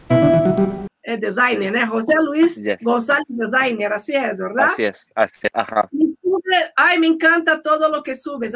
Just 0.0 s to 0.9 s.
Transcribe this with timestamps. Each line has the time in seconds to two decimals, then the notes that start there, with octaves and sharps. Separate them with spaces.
0.10 B2 E4
0.22 D3
0.34 E3
0.45 F#3
0.58 G3